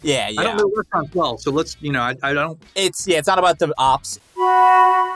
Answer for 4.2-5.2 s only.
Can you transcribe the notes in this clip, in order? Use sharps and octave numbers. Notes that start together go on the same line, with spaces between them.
F#4 B5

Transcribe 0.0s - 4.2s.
Yeah, yeah. I don't know restaurants well, so let's you know I, I don't. It's yeah, it's not about the ops.